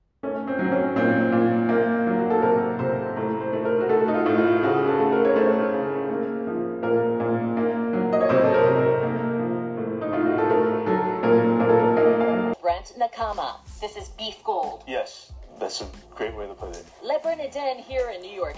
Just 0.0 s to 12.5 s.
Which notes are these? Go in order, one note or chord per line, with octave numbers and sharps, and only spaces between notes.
A3 C#4
C4
F#3
C4
C#4
A#2 C4
A#2
A#3
F#3
F#4
A4
C3 A#4
C3 C5
A2 A#5
C5
A3
A#4
F#4
A3 A4
D#4
F4
A2
F4
C#3 F#4
A4
A3
A#4
C#5
A3 C5
C#3
A#3
F3
A#2 A#4
A#2
A#3
F#3
D#5
C#5
C3 C5
A4
A#4
C3
A#4
A#3
F3
A2
D#4
A2 F4
F#4
A4
A3 A#4
F#3 A4
A#2 A#4
A#2 A#4
A4
A#4
A#3 D#5
F5
F#3